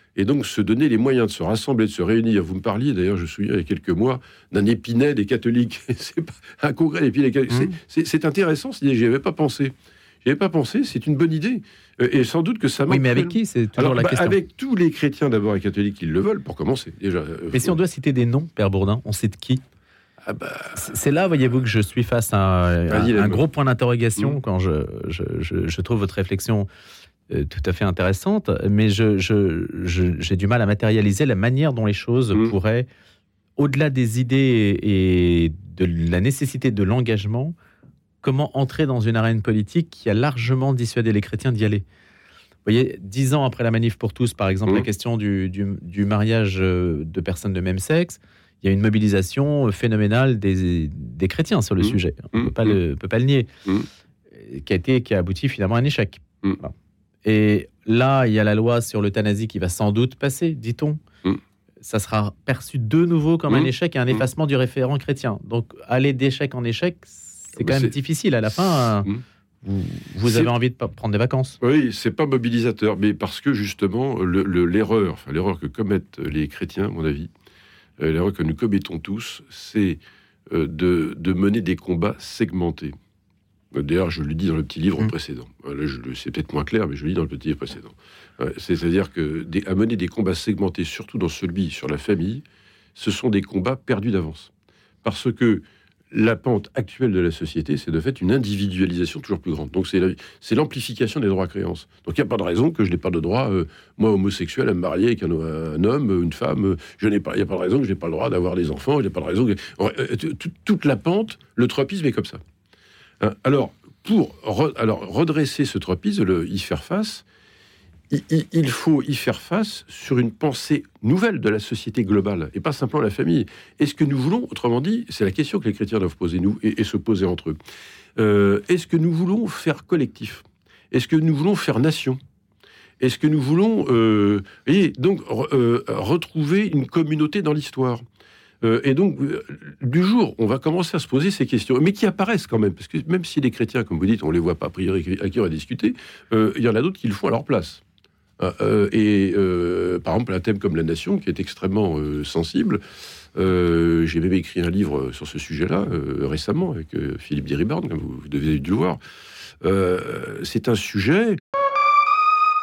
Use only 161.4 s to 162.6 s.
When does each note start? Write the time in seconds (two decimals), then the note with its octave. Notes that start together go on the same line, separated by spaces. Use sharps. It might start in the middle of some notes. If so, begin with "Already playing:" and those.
161.54 C#5
161.76 D6
162.07 D#6